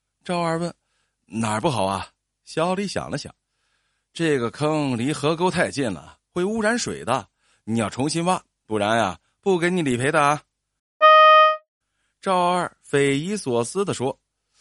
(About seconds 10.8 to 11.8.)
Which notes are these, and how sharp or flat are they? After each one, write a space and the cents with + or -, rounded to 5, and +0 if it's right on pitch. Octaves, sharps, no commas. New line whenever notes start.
D#5 +0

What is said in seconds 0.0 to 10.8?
赵二问，“哪儿不好啊？”小李想了想，这个坑离河沟太近了，会污染水的。你要重新挖，不然呀，不给你理赔的啊！